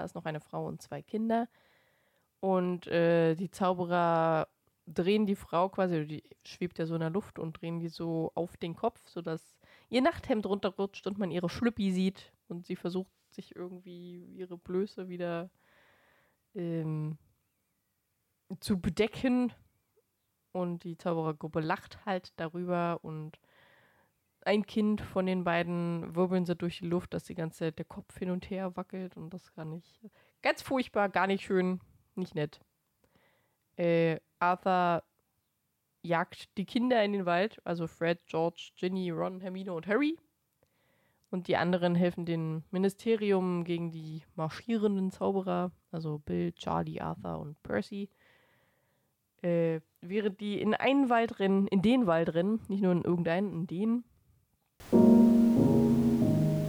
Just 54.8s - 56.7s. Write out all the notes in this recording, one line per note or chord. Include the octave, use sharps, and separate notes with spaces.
G#2 F#3 A#3 E4
E2 C#3 E3 A#3
D#3 G#3 D#4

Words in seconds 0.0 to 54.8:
ist noch eine Frau und zwei Kinder. Und äh, die Zauberer drehen die Frau quasi, die schwebt ja so in der Luft und drehen die so auf den Kopf, sodass ihr Nachthemd runterrutscht und man ihre Schlüppi sieht. Und sie versucht sich irgendwie ihre Blöße wieder ähm, zu bedecken. Und die Zauberergruppe lacht halt darüber und ein Kind von den beiden wirbeln sie durch die Luft, dass die ganze Zeit der Kopf hin und her wackelt und das gar nicht. Ganz furchtbar, gar nicht schön, nicht nett. Äh, Arthur jagt die Kinder in den Wald, also Fred, George, Ginny, Ron, Hermine und Harry. Und die anderen helfen dem Ministerium gegen die marschierenden Zauberer, also Bill, Charlie, Arthur und Percy. Äh, während die in einen Wald rennen, in den Wald rennen, nicht nur in irgendeinen, in den,